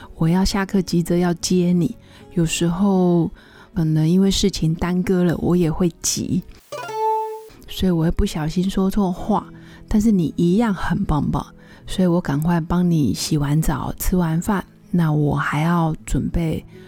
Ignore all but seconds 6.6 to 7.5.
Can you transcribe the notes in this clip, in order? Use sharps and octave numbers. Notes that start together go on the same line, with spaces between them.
D5
B4
F5
A4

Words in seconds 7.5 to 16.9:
所以我会不小心说错话。但是你一样很棒棒，所以我赶快帮你洗完澡、吃完饭，那我还要准备